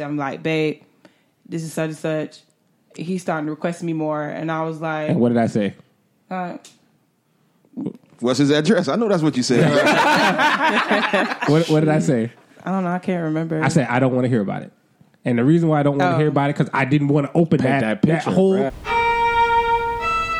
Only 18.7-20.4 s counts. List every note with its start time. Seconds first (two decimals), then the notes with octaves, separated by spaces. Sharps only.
18.85 A#4
20.01 E5